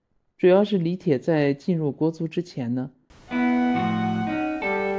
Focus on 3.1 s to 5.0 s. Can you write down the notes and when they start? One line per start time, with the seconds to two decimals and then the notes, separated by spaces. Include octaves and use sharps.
3.31 B3 E4 F#5
3.74 A2 F3 F#4
4.27 C#4 D#4
4.62 G3 A4